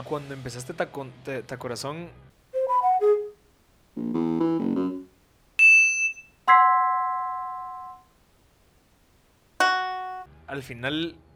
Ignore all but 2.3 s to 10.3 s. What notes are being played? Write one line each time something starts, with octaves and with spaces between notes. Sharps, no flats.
C5
B5
F#5
G#4
A#1
E2
E3
F#1
F#2
E7
F#5 C6 E6 G#6 B6 C7
F#4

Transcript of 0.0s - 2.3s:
cuando, empezaste Taco- Te- Tacorazón,